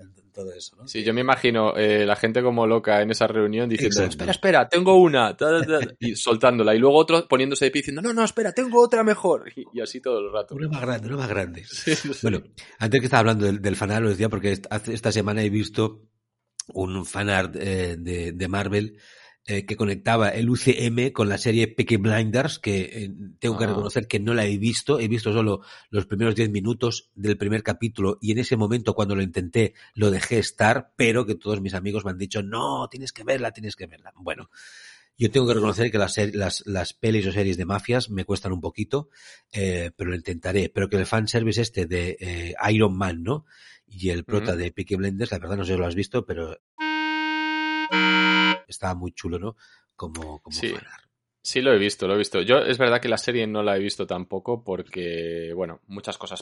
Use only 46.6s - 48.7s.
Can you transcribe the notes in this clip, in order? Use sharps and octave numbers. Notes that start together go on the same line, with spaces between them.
D#4
F#3 D#4 A#4 B5